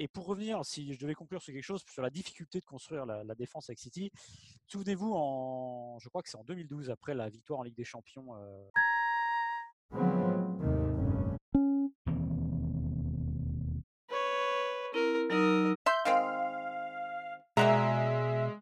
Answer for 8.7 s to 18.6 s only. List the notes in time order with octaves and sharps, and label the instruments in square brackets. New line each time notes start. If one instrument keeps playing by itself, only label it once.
[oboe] A#5 [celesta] G#6
[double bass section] D3 F3 F#3 G#3 B3 C4
A2
D#2 G#2 C3 D#3 A3
F1 A#1 G2 C#4
[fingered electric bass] C#4
[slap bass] E1 D#2 E3 C4
[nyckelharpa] B4 C#5
[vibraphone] C4 E4 [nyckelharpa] A#4
[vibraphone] F#3 D#4 E6 [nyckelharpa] A#4 D#5
[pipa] E5 C6 [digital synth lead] G6
[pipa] D#3 G#3 C4 [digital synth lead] F5
[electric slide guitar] B2 D5 G#5 [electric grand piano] G#3 [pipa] A#3 F#4 A#5 [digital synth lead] E5